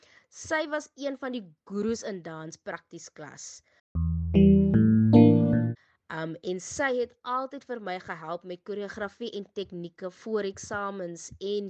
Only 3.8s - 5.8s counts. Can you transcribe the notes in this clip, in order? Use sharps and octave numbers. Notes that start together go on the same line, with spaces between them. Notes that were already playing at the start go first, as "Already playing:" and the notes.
E2
E3 G3
A2
E3 A#3 D4
A#2